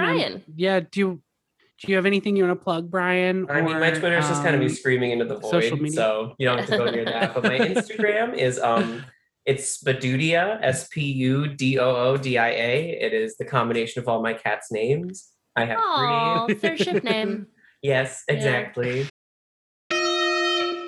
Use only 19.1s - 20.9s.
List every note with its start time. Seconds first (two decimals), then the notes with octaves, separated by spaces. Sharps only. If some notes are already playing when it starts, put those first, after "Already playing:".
19.91 F4 D#5 E6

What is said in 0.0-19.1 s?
um, Brian? yeah. Do you do you have anything you want to plug, Brian? I mean, my Or, Twitter's just kind of me um, screaming into the social void, media? so you don't have to go near that. But my Instagram is um, it's Spadudia, S P U D O O D I A. It is the combination of all my cats' names. I have Oh, three. their ship name. Yes, Yeah. exactly.